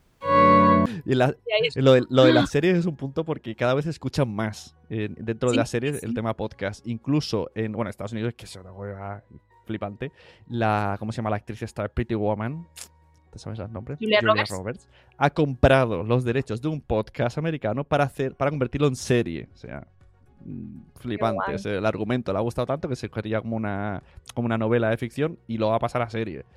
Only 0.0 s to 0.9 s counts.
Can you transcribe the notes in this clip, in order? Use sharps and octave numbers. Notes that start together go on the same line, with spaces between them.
F#2 D3 F#3 A3 B4 C#5